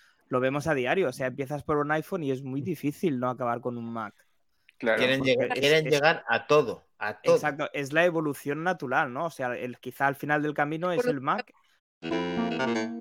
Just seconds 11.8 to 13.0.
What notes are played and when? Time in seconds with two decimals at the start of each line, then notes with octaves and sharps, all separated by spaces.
12.03 E2
12.11 F2 E4
12.37 A#3
12.50 E2
12.59 C3
12.64 A#2 A#3
12.75 A2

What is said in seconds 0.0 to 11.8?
lo vemos a diario. O sea, empiezas por un iPhone y es muy difícil no acabar con un Mac. Claro. Quieren, llegar, es- quieren es- llegar a todo, a todo. Exacto, es la evolución natural, ¿no? O sea, el, quizá al final del camino es el Mac,